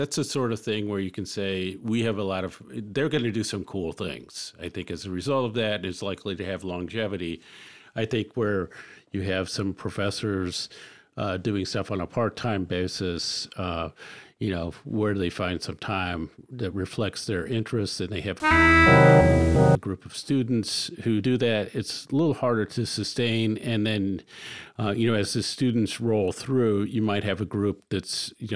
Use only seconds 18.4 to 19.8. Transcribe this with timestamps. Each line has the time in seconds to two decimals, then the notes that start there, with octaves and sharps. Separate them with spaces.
18.43 D#4
18.51 E2 E4
18.86 C3 D#3 F#3
19.20 E2
19.55 C3 D#3 F#3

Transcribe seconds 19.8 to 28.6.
a group of students who do that, it's a little harder to sustain. And then, uh, you know, as the students roll through, you might have a group that's, you